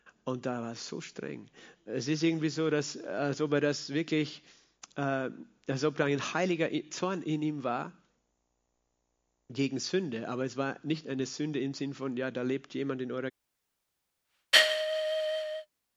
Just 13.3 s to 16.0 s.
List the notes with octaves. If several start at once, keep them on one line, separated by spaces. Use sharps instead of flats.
D#5